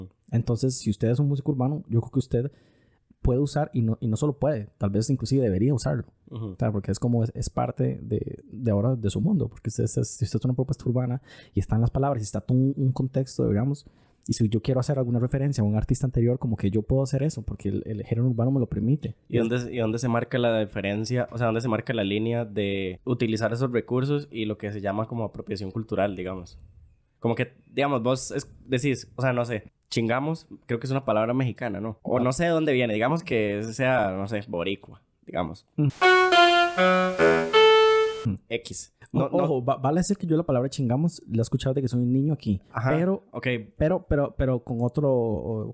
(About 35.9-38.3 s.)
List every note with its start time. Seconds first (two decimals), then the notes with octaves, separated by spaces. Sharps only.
36.02 F#4
36.33 F4
36.77 F#3
37.18 E2
37.54 A4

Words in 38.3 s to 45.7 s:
X. No, Ojo, vale decir que yo la palabra chingamos la he escuchado de que soy un niño aquí. Ajá. Pero, okay. pero, pero, pero con otro,